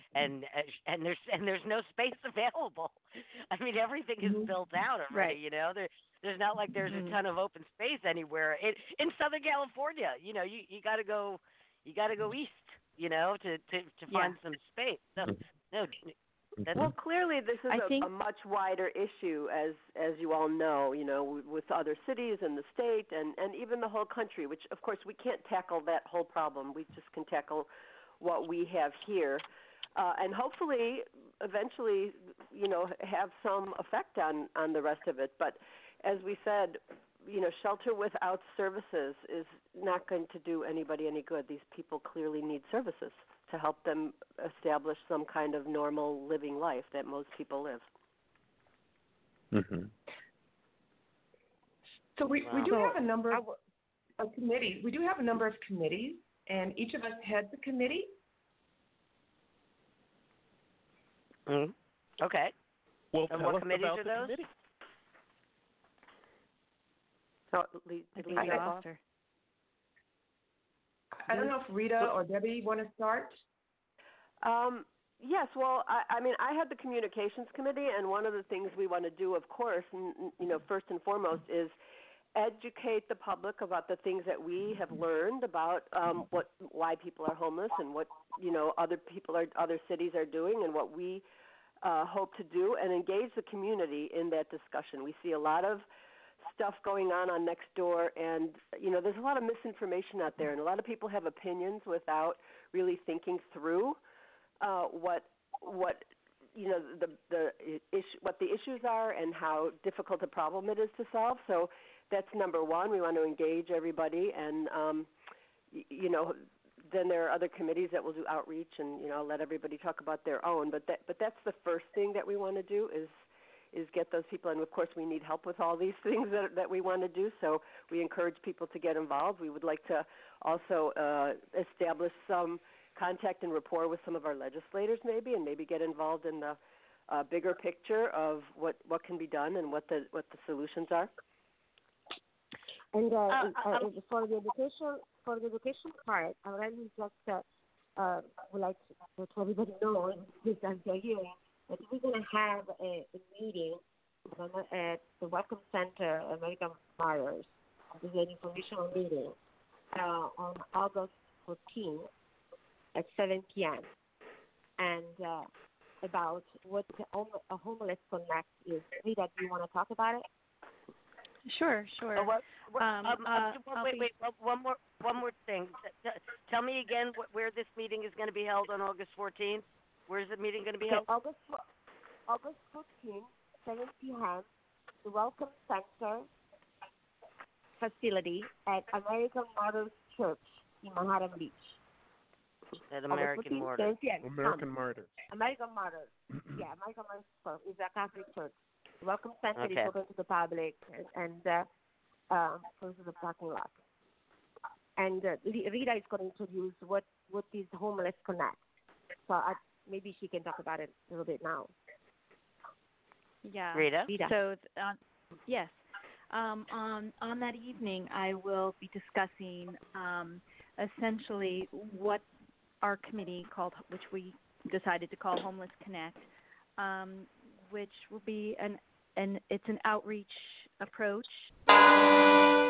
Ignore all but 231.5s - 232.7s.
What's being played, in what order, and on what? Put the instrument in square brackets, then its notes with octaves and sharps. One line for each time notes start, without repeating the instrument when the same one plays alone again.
[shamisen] G#3 [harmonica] D4 B4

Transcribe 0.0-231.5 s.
and and there's and there's no space available. I mean, everything is Mhm. built out already. Right. You know, there there's not like there's a ton of open space anywhere. In in Southern California, you know, you you got to go, you got to go east. You know, to to to Yeah. find some space. So no, that's Well, clearly this is a, think- a much wider issue, as as you all know. You know, with other cities and the state, and and even the whole country. Which, of course, we can't tackle that whole problem. We just can tackle what we have here, uh, and hopefully, eventually, you know, have some effect on on the rest of it. But as we said, you know, shelter without services is not going to do anybody any good. These people clearly need services to help them establish some kind of normal living life that most people live. Mm-hmm. So we, we do Wow. have a number of, of committees. We do have a number of committees, and each of us heads a committee. mm okay. Well, And tell what us committees about are the those? committee. So, Lee, I did think Lee we get off? her. I don't know if Rita or Debbie want to start. Um, yes, well, I, I mean, I had the communications committee, and one of the things we want to do, of course, n- you know, first and foremost, is educate the public about the things that we have learned about um, what why people are homeless and what you know other people are other cities are doing and what we uh, hope to do and engage the community in that discussion. We see a lot of stuff going on on Nextdoor and you know, there's a lot of misinformation out there, and a lot of people have opinions without really thinking through uh, what what you know the the issue what the issues are and how difficult a problem it is to solve. So that's number one. We want to engage everybody, and um, you know, then there are other committees that will do outreach and you know let everybody talk about their own. But that but that's the first thing that we want to do is is get those people and of course we need help with all these things that that we want to do so we encourage people to get involved. We would like to also uh establish some contact and rapport with some of our legislators maybe and maybe get involved in the uh, bigger picture of what what can be done and what the what the solutions are. And uh, Uh, uh, um, for the education for the education part, I really just uh, uh, would like to let everybody know this as they're hearing that we're going to have a, a meeting at the Welcome Center, American Martyrs. This is an informational meeting uh, on August 14th at 7 p.m. And uh, about what the home, a homeless connect is. Rita, do you want to talk about it? Sure, sure. Uh, what, what, Um, um, uh, uh, I'll wait, wait, one- one more, one more thing. T- t- tell me again wh- where this meeting is going to be held on August 14th. Where is the meeting going to be Okay, held? August fo- August 14th, 7 p.m. The Welcome Center facility at American Martyrs Church in Manhattan Beach. That I was American looking, Mortar. there's- Yes, American um, Martyrs. American Martyrs. yeah, American Martyrs Church is a Catholic church. Welcome Center Okay. is open to the public and, and uh, um, close to the parking lot. And uh, Rita is going to introduce what what is Homeless Connect. So I, maybe she can talk about it a little bit now. Yeah. Rita? Rita. So, uh, yes. Um, on on that evening, I will be discussing um, essentially what our committee called, which we decided to call Homeless Connect, um, which will be an an it's an outreach approach